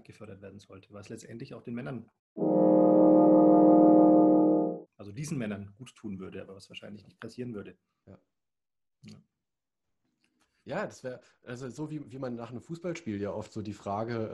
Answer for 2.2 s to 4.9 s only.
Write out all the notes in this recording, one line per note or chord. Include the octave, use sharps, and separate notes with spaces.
D#3 F3 G3 A#3 D#4 G#4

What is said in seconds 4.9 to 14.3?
also diesen Männern gut tun würde, aber was wahrscheinlich nicht passieren würde. Ja. ja. Ja, das wäre, also so wie, wie man nach einem Fußballspiel ja oft so die Frage